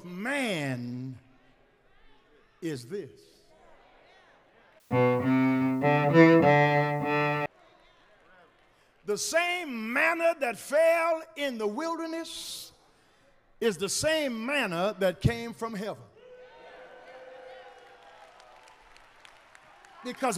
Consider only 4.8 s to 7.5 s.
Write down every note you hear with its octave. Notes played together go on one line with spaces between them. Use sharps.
B2
C3
D3
E3
D3
D3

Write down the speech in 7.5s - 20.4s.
The same manna that fell in the wilderness is the same manna that came from heaven. Because